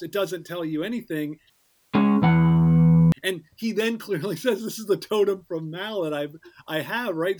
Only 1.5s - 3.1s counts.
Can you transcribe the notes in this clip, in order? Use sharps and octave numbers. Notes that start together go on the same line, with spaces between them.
G#3 C#4
E2 E3 F#5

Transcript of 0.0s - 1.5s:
It doesn't tell you anything.